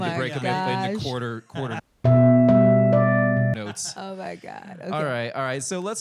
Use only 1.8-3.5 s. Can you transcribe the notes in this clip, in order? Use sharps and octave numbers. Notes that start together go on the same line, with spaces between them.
B2 E5
G3 E5
B2 D5
B2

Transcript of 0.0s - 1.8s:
to my break them in- into quarter quarter